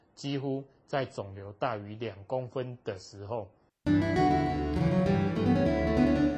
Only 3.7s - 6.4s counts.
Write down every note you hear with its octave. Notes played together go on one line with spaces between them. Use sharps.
G2 E3 D4
E4
E2 D3 F#4
E4
D2 D3
F#2 C#3 E3 F#3
F#3
G2 E3 G3
G2 E3 A3
B3
C#4
D2 D3 E4
A3
D2 D3 B3
C#4
D4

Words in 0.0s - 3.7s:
几乎在肿瘤大于两公分的时候，